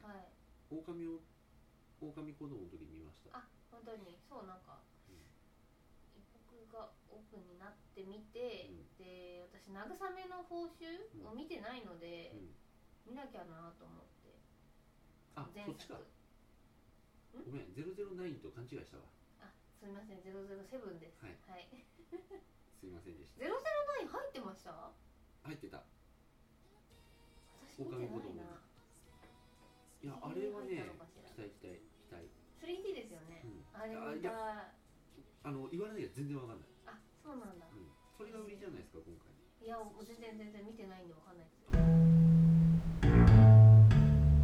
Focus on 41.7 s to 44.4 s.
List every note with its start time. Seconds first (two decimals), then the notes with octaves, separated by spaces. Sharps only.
41.73 E3
43.03 A#1
43.27 A2
43.91 D2